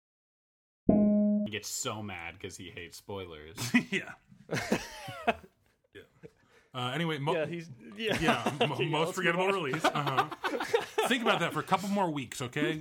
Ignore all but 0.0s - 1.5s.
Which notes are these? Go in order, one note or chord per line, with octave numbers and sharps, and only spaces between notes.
G#3